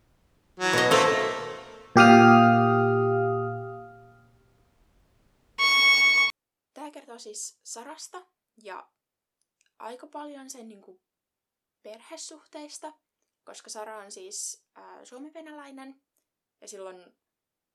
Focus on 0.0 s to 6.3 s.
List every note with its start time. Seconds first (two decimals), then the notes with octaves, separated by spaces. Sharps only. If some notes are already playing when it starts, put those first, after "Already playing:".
0.60 E3 F#3
0.73 B2 D#5
0.91 A3 A#3 A4 C5
1.96 A#2 G4 F5 D#6 F6
5.60 C#6